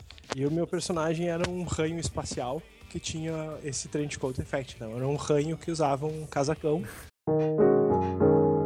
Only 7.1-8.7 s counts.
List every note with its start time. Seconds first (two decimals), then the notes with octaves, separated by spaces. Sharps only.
7.27 D#3
7.58 G#3 C#4 F#4
7.90 F#2
8.20 D#3 G#3 C#4